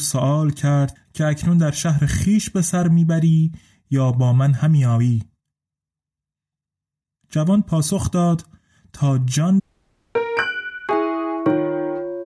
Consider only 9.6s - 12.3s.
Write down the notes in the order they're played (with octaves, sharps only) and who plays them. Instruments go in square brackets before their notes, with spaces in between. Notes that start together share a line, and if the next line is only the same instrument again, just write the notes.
[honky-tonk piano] A#4
F#6 D7
[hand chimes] E4 E5 C#6 [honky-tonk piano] G#4
[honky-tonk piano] D#3 [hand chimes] F4 C#5